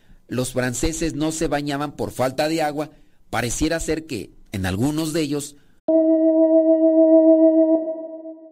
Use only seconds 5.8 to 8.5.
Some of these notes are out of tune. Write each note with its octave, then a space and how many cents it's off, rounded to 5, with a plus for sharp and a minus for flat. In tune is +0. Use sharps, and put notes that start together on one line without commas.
E4 -45